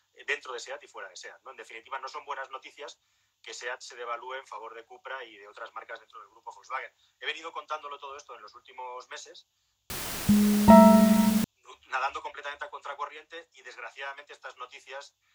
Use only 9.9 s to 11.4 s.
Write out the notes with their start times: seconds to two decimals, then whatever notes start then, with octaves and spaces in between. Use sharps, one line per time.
10.29 G#3
10.68 G3 A3 E5 A#5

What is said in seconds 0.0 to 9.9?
dentro de SEAT y fuera de SEAT. ¿no? En definitiva, no son buenas noticias que SEAT se devalúe en favor de Cupra y de otras marcas dentro del grupo Volkswagen. He venido contándolo todo esto en los últimos meses,